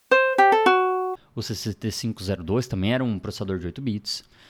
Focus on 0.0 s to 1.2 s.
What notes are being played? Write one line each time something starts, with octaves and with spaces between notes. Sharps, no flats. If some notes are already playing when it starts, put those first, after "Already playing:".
C5
G4
A4
F#4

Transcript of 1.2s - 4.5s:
o 6502, também era um processador de 8 bits.